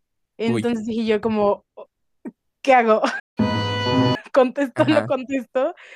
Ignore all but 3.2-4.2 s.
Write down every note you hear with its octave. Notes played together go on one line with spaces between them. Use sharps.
G#2 B4
B2
C3
B2